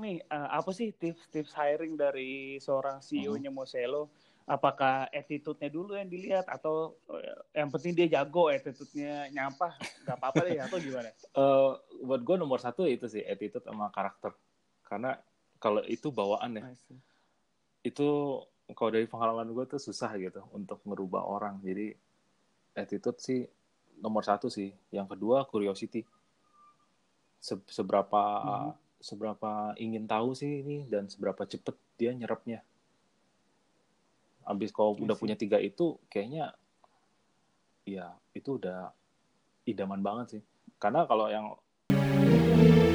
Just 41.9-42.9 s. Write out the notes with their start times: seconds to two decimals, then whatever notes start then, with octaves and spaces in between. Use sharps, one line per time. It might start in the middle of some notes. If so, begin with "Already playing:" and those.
Already playing: C#3 G3 C#4
42.23 E2 E3 A#3 A#4
42.51 A4